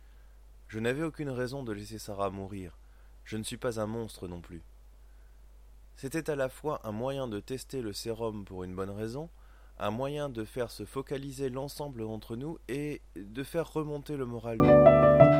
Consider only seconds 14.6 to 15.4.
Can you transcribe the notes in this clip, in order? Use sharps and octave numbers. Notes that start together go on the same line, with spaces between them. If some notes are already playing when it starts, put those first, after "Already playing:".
Already playing: D2 D3 B3 D6
D5
E5
D5
D3 E5